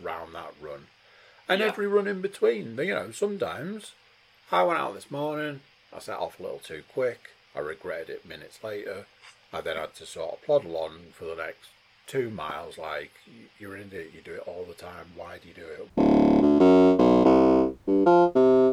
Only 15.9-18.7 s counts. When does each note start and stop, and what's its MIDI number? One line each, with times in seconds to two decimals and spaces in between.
15.97 16.41 26
16.42 16.58 38
16.60 16.93 42
16.99 17.21 35
17.25 17.66 36
17.87 18.05 43
18.06 18.25 53
18.35 18.69 48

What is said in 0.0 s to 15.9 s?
round that run. And Yeah. every run in between. You know, sometimes I went out this morning, I set off a little too quick, I regretted it minutes later. I then had to sort of plod along for the next two miles. Like, you're an idiot, you do it all the time. Why do you do it?